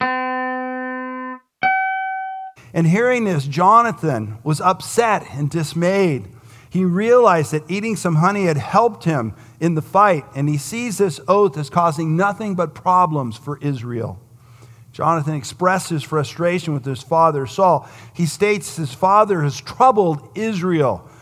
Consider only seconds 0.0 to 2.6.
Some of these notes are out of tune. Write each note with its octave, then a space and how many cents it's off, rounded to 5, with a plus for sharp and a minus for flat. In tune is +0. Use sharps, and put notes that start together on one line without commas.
C4 -40
G5 -45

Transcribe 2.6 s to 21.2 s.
And hearing this, Jonathan was upset and dismayed. He realized that eating some honey had helped him in the fight, and he sees this oath as causing nothing but problems for Israel. Jonathan expresses his frustration with his father Saul. He states his father has troubled Israel.